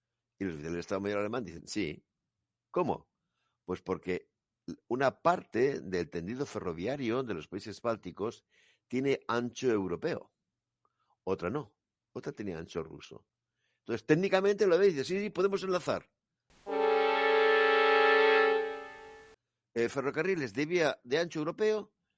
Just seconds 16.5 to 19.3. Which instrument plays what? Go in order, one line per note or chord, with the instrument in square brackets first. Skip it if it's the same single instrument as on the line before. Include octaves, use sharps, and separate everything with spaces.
[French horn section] G3 C#4 G#4 A4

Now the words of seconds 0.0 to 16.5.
Y los del Estado Mayor alemán dicen, sí. ¿Cómo? Pues porque una parte del tendido ferroviario de los países bálticos tiene ancho europeo, otra no, otra tenía ancho ruso. Entonces, técnicamente lo veis, sí, sí, podemos enlazar